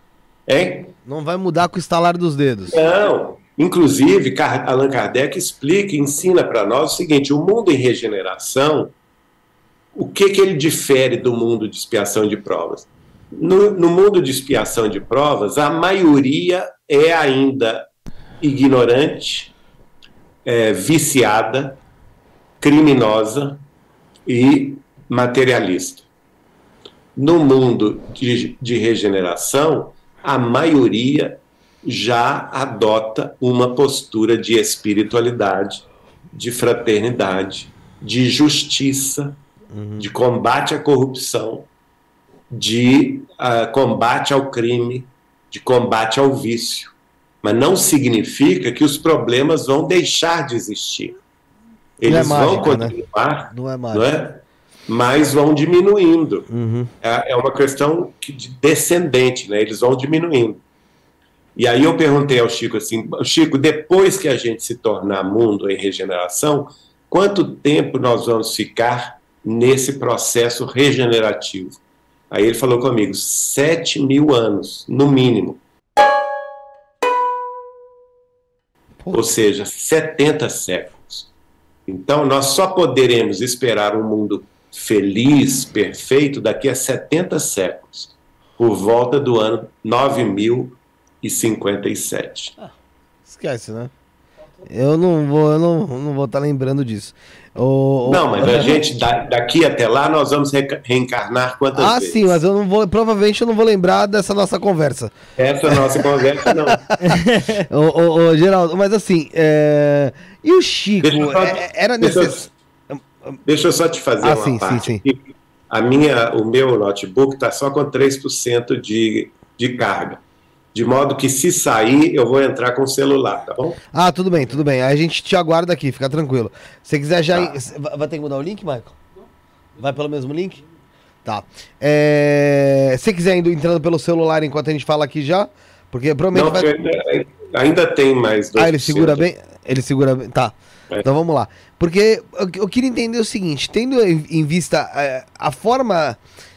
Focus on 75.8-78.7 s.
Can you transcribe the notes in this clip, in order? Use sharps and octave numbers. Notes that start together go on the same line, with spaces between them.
C#5 D5 G#5
B4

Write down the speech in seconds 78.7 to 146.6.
Pô. ou seja, 70 séculos. Então, nós só poderemos esperar um mundo feliz, perfeito, daqui a 70 séculos, por volta do ano 9057. Ah, esquece, né? Eu não vou, eu não, não vou estar tá lembrando disso. O, não, mas a gente daqui até lá nós vamos reencarnar quantas ah, vezes? Ah, sim, mas eu não vou, provavelmente eu não vou lembrar dessa nossa conversa. Essa é nossa conversa não. ô, ô, ô, Geraldo, mas assim, é... e o Chico? Só, é, era necessário. Deixa eu só te fazer ah, uma sim, parte. Sim, sim. A minha, o meu notebook está só com 3% de, de carga. De modo que se sair, eu vou entrar com o celular, tá bom? Ah, tudo bem, tudo bem. Aí a gente te aguarda aqui, fica tranquilo. Se quiser já. Tá. Vai ter que mudar o link, Michael? Vai pelo mesmo link? Tá. É... Se quiser indo entrando pelo celular enquanto a gente fala aqui já, porque provavelmente Não, vai... ainda, ainda tem mais. 2%. Ah, ele segura bem? Ele segura bem. Tá. É. Então vamos lá. Porque eu, eu, queria entender o seguinte: tendo em, em vista a, é, a forma